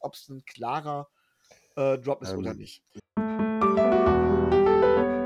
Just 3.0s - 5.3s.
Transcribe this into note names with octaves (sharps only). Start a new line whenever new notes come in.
A3
A3
G3 D6
E5
B3
F#4
E1 F#4
G3
G3 G4
A4
G3
B4
B3 C#5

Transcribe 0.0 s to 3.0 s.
ob es ein klarer äh, Drop ist ähm, oder nicht.